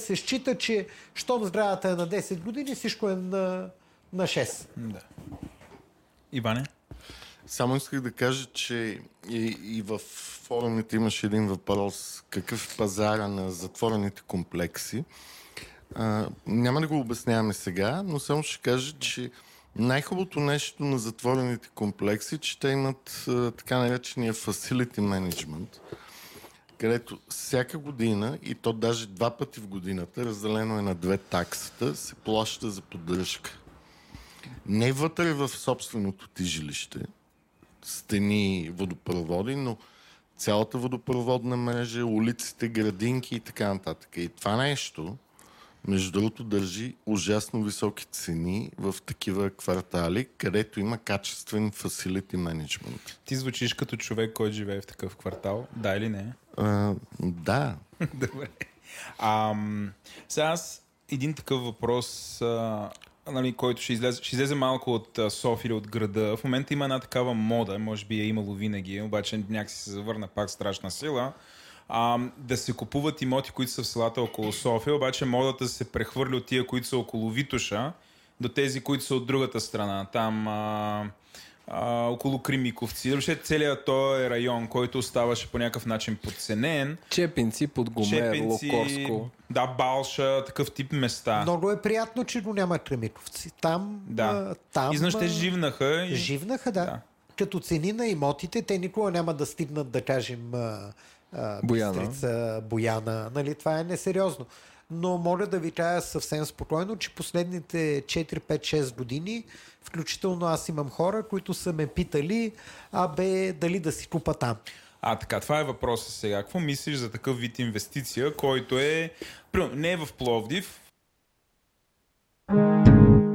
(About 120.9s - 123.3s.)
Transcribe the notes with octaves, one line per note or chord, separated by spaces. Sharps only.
D#3 G#3
G1 A2 C#3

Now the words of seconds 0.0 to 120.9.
се счита, че щом сградата е на 10 години, всичко е на, на 6. Да. Иване? Само исках да кажа, че и, и в форумите имаше един въпрос какъв е пазара на затворените комплекси. А, няма да го обясняваме сега, но само ще кажа, че най-хубавото нещо на затворените комплекси, че те имат а, така наречения facility management, където всяка година, и то даже два пъти в годината, разделено е на две таксата, се плаща за поддръжка. Не вътре в собственото ти жилище, стени, водопроводи, но цялата водопроводна мрежа, улиците, градинки и така нататък. И това нещо, между другото, държи ужасно високи цени в такива квартали, където има качествен facility management. Ти звучиш като човек, който живее в такъв квартал. Да или не? А, да. Добре. А, сега аз един такъв въпрос а, нали, който ще излезе, ще излезе малко от София или от града. В момента има една такава мода, може би е имало винаги, обаче някакси се завърна пак страшна сила. А, да се купуват имоти, които са в селата около София, обаче модата се прехвърли от тия, които са около Витуша, до тези, които са от другата страна. Там а, а, около Кримиковци. Въобще целият този район, който оставаше по някакъв начин подценен. Чепинци, Подгомер, Чепинци, Локорско. Да, Балша, такъв тип места. Много е приятно, че го няма Кремиковци. Там, да. а, там Изнъж те живнаха. И... Живнаха, да. да. Като цени на имотите, те никога няма да стигнат, да кажем, а, Бояна. Бистрица, Бояна. Нали, това е несериозно но моля да ви кажа съвсем спокойно, че последните 4, 5, 6 години, включително аз имам хора, които са ме питали, а бе, дали да си купа там. А, така, това е въпросът сега. Какво мислиш за такъв вид инвестиция, който е, не е в Пловдив,